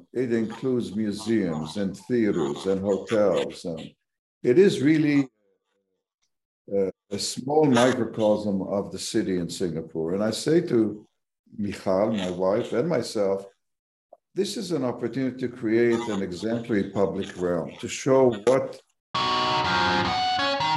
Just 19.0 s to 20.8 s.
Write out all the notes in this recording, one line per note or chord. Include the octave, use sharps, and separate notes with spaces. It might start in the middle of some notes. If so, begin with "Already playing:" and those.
D#4 F#4
F#2 F3
F2 F#5
C#4
D#3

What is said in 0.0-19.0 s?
It includes museums and theaters and hotels. And it is really a, a small microcosm of the city in Singapore. And I say to Michal, my wife, and myself, this is an opportunity to create an exemplary public realm, to show what